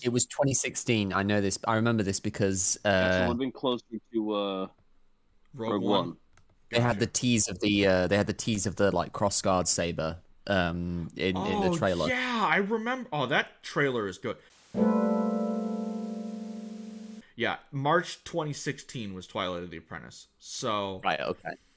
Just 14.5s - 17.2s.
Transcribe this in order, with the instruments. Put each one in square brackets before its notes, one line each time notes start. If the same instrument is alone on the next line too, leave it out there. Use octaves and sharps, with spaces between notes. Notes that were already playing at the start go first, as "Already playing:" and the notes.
[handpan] G3 A3 A#3 A4 B4 C5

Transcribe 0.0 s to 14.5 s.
It was 2016. I know this. I remember this because so it would uh, have been closer to uh, Rogue, Rogue One. One. they had the tease of the uh, they had the tease of the like crossguard saber um in, in the trailer. Oh, Yeah, I remember. Oh, that trailer is good.